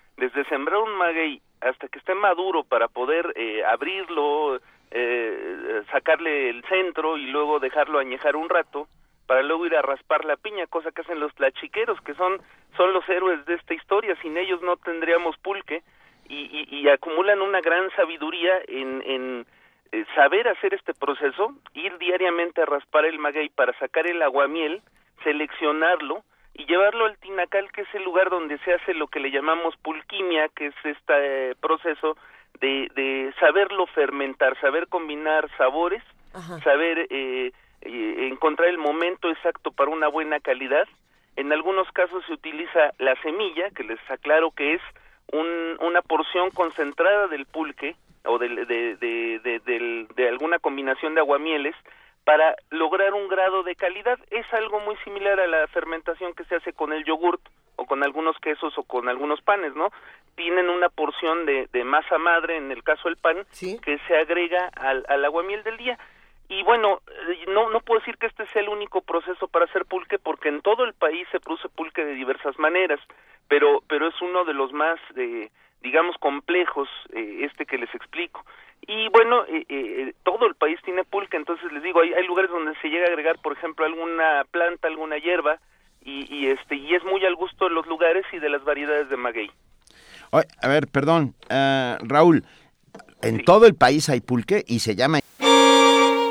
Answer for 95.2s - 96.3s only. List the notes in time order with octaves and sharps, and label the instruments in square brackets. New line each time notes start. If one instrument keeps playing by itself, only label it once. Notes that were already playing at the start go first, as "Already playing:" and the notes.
[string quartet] C#4 C5 D6 [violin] A#4